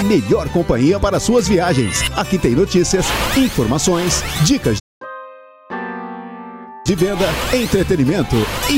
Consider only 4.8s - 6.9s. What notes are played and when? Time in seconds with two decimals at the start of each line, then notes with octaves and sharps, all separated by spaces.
5.01 C5 D#5
5.70 F#3 A#3 B3 G4 A5 C#6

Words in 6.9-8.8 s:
de venda, entretenimento e